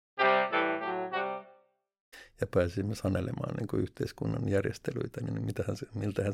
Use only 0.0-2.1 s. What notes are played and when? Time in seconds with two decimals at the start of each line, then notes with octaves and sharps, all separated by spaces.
0.18 C3 G3 G4
0.50 A2 E3 G3 A4
0.80 A2 F#3 G4
1.11 C3 G3 F#4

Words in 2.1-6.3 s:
ja pääsisimme sanelemaan niin kuin yhteiskunnan järjestelyitä, niin mitähän se, miltähän